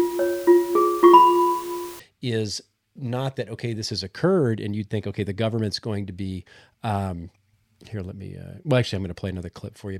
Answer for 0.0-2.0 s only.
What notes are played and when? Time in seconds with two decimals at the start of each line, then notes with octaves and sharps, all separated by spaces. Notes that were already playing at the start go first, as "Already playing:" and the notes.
Already playing: F4
0.19 C#5
0.47 F4
0.75 G#4
1.03 F4 C#6
1.13 B5